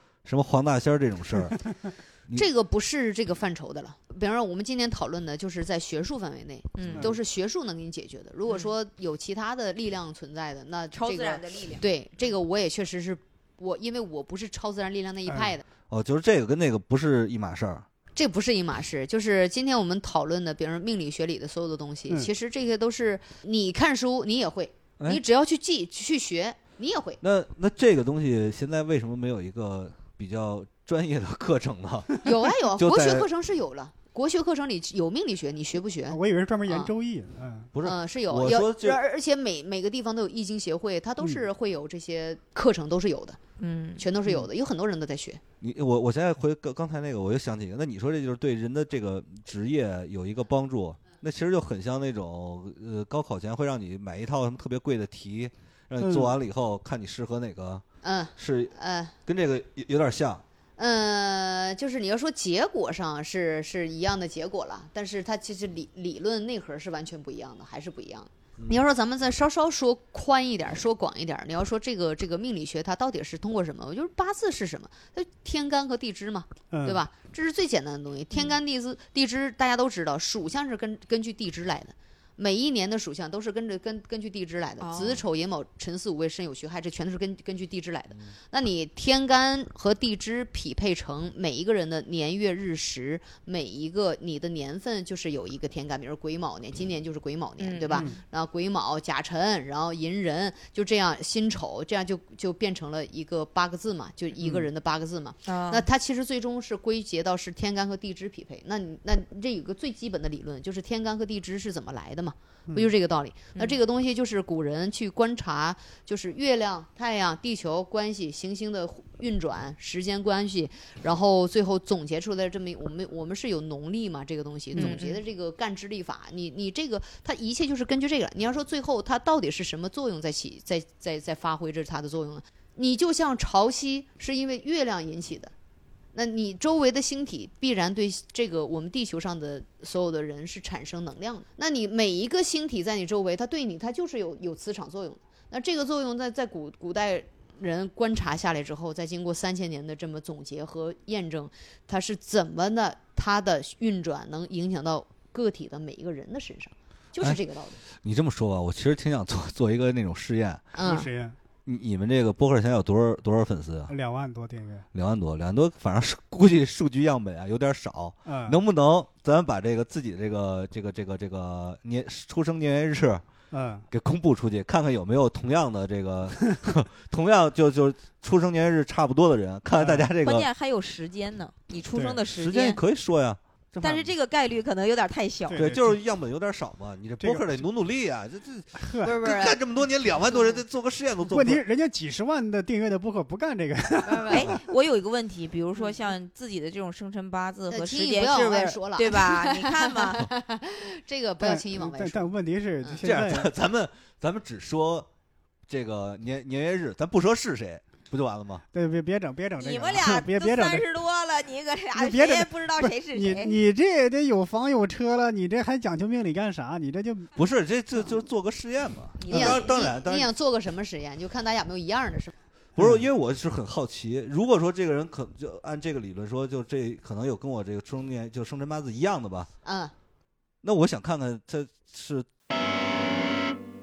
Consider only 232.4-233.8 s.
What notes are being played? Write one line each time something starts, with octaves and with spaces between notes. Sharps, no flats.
G2 A#3 B3 C#4 E5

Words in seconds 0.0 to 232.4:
什么黄大仙这种事儿，这个不是这个范畴的了。比方说，我们今天讨论的就是在学术范围内，嗯，都是学术能给你解决的。如果嗯说有其他的力量存在的，那超自然的力量。对这个我也确实是我，因为我不是超自然力量那一派的，哦，就是这个跟那个不是一码事儿。这不是一码事。就是今天我们讨论的，比如说命理学里的所有的东西，嗯其实这些都是你看书你也会，哎你只要去记去学，你也会。那那这个东西现在为什么没有一个比较专业的课程呢？有啊有啊， 国学课程是有了。国学课程里有命理学，你学不学？我以为是专门研啊周易，嗯，不是，嗯，是有有我说，而而且每每个地方都有易经协会，它都是会有这些课程，都是有的，嗯，全都是有的，有很多人都在学。你我我现在回刚刚才那个，我又想起一个，那你说这就是对人的这个职业有一个帮助，那其实就很像那种呃高考前会让你买一套什么特别贵的题，让你做完了以后看你适合哪个，嗯是嗯跟这个有有点像。呃，就是你要说结果上是是一样的结果了，但是它其实理理论内核是完全不一样的，还是不一样的。你要说咱们再稍稍说宽一点，说广一点，你要说这个这个命理学它到底是通过什么？我就是八字是什么？它天干和地支嘛，嗯对？吧？这是最简单的东西。天干地支地支大家都知道，属相是根根据地支来的。每一年的属相都是跟着根根据地支来的，哦子丑寅卯辰巳午未申酉戌亥，这全都是根根据地支来的。那你天干和地支匹配成每一个人的年月日时，每一个你的年份就是有一个天干，比如癸卯年，今年就是癸卯年，嗯对吧？嗯然后癸卯、甲辰，然后寅壬，就这样辛丑，这样就就变成了一个八个字嘛，就一个人的八个字嘛。啊那它其实最终是归结到是天干和地支匹配。那你那这有个最基本的理论，就是天干和地支是怎么来的嘛？不就是这个道理？那这个东西就是古人去观察，就是月亮、太阳、地球关系、行星的运转、时间关系，然后最后总结出来这么我们我们是有农历嘛？这个东西嗯总结的这个干支历法，你你这个它一切就是根据这个。你要说最后它到底是什么作用在起，在在在发挥着它的作用呢？你就像潮汐是因为月亮引起的，那你周围的星体必然对这个我们地球上的所有的人是产生能量的。那你每一个星体在你周围，它对你它就是有有磁场作用的。那这个作用在在古古代人观察下来之后，再经过三千年的这么总结和验证，它是怎么的，它的运转能影响到个体的每一个人的身上，就是哎这个道理。你这么说吧，我其实挺想做做一个那种试验，嗯实验，你你们这个播客现在有多少多少粉丝啊？两万多订阅，两万多，两万多，反正是估计数据样本啊有点少。嗯，能不能咱把这个自己这个这个这个这个年出生年月日嗯，给公布出去，看看有没有同样的这个同样就就出生年月日差不多的人，看看大家这个关键还有时间呢，你出生的时间也可以说呀。这但是这个概率可能有点太小。对对，就是样本有点少嘛，你这这个播客得努努力啊！这这呵不，是不是，干这么多年，两万多人，这做个实验都做。问题是人家几十万的订阅的播客不干这个，哎，我有一个问题，比如说像自己的这种生辰八字和时间是不是往外说了对吧？你看嘛，这个不要但轻易往外说。但但问题是这样，咱们咱们只说这个年年月日，咱不说是谁，不就完了吗？对别别整别整这个，你们俩别别整三。十多了，你搁俩也不知道不谁是你谁。你这得有房有车了，你这还讲究命理干啥？你这就不是，这这就做个实验嘛。当你想当然你当然你想做个什么实验？就看大家有没有一样的，是吧？不是，因为我是很好奇，如果说这个人可就按这个理论说，就这可能有跟我这个出生年就生辰八字一样的吧，嗯，那我想看看他是